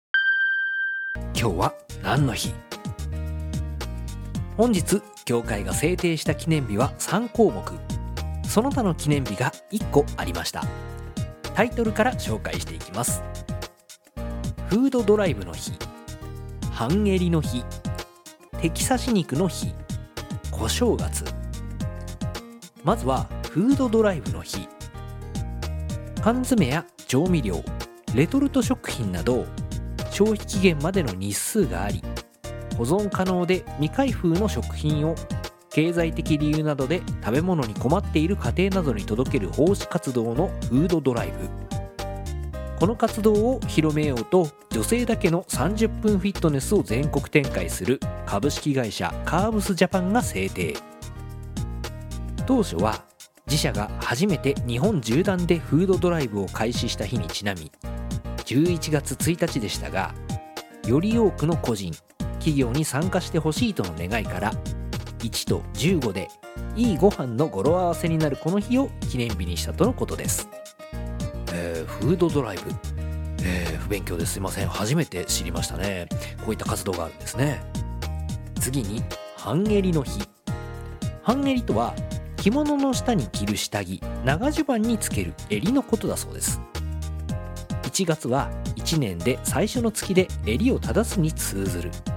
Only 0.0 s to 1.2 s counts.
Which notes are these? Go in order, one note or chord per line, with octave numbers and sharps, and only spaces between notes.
G6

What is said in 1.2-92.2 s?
今日は何の日？本日協会が制定した記念日は3項目。その他の記念日が1個ありました。タイトルから紹介していきます。フードドライブの日。半襟の日。テキサシ肉の日。小正月まずはフードドライブの日。缶詰や調味料。レトルト食品など。消費期限までの日数があり保存可能で未開封の食品を経済的理由などで食べ物に困っている家庭などに届ける奉仕活動のフードドライブ。この活動を広めようと女性だけの30分フィットネスを全国展開する株式会社カーブスジャパンが制定。当初は自社が初めて日本縦断でフードドライブを開始した日にちなみ 11月1日でしたが より多くの個人企業に参加してほしいとの願いから 1と15で いいご飯の語呂合わせになるこの日を記念日にしたとのことです、えーフードドライブ、えー不勉強です。いません。初めて知りましたね。こういった活動があるんですね。次に半襟の日。半襟とは着物の下に着る下着。長襦袢につける襟のことだそうです。1月は1年で最初の月で襟を正すに通ずる。